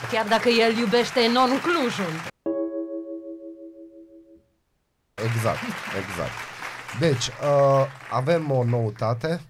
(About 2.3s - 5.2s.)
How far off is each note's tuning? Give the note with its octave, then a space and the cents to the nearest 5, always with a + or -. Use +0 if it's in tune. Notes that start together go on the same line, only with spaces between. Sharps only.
E4 +0 G#4 -35 C#5 +0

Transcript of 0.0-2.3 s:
Chiar dacă el iubește non-Clujul.